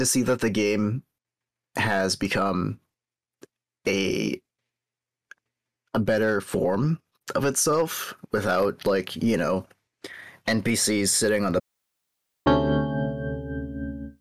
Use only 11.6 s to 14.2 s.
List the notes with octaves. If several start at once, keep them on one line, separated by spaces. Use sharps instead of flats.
D2 C3 A3 C#4 G6